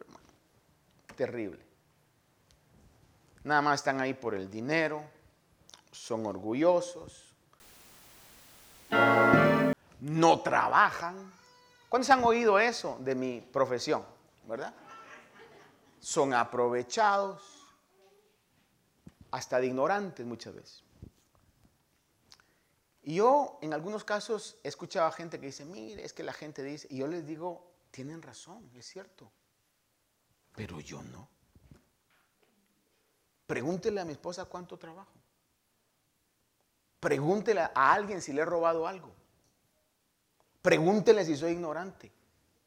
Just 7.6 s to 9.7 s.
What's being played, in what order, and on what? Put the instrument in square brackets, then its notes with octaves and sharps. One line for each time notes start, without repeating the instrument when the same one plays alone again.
[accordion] A#2 C#4 [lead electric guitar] A3 A#4 [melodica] E5 F5
[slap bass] D#3 C4 [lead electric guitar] G3 A3 [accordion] D5